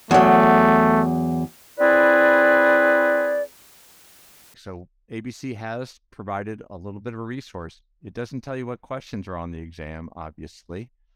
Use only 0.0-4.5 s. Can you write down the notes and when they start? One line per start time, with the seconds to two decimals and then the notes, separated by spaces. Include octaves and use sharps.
0.11 E2 F#3 A3
1.79 C4 E4 G#4 B4 D5